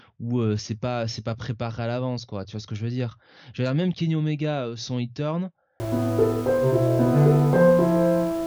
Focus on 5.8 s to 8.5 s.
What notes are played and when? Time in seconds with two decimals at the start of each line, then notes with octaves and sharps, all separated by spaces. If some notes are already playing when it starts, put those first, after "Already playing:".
Already playing: A2 E4
5.92 B3
6.18 A4
6.46 C5
6.63 C3
6.72 B2 E4
6.99 B3
7.12 D3
7.26 A4
7.53 F3 C5
7.79 E4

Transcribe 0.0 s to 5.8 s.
ou euh, c'est pas c'est pas préparé à l'avance, quoi. Tu vois ce que je veux dire? Je veux dire même Kenny Omega euh, son hit turn,